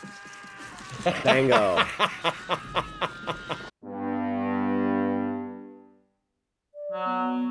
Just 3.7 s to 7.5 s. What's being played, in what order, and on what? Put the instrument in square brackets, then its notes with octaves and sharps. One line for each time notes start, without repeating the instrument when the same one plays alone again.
[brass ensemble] G2 [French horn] B3
[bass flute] D5
[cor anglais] F#3
[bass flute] B3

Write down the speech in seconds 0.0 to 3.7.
Bango.